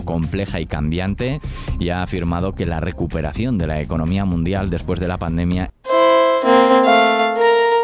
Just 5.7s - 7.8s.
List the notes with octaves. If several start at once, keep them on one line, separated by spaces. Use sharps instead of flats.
E4 C5
A#3 C4
A3 F5
A#4 A#5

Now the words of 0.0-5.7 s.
compleja y cambiante y ha afirmado que la recuperación de la economía mundial después de la pandemia